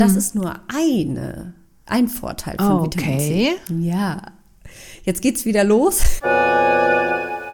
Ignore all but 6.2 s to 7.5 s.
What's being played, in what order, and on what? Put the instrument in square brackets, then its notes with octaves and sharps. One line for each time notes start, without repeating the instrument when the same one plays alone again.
[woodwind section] F2 B2 C#5 D5 F#5 G#5